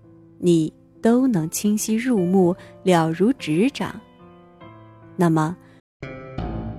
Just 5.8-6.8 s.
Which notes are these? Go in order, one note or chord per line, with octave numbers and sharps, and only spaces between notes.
C3
A1 G#2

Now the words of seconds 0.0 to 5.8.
你都能清晰入目，了如指掌。那么，